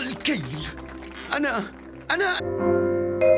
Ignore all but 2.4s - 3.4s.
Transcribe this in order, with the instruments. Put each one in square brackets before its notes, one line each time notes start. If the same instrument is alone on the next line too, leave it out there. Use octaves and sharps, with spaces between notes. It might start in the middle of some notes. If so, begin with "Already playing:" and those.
Already playing: [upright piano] G2 G3 C4 F4
G2 G3 C4 F4
[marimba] C5 D#5